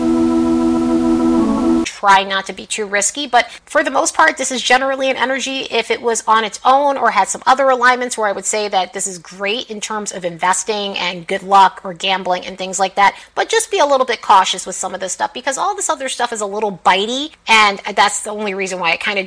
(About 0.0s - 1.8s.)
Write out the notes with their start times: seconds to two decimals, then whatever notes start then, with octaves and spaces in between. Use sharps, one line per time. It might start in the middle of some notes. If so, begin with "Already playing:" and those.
Already playing: B3 E4
0.81 B3 E4
1.00 B3 E4
1.19 B3 E4
1.38 A3 C#4
1.57 B3 E4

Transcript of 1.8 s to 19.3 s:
try not to be too risky. But for the most part, this is generally an energy. If it was on its own or had some other alignments where I would say that this is great in terms of investing and good luck or gambling and things like that. But just be a little bit cautious with some of this stuff because all this other stuff is a little bitey and that's the only reason why I kind of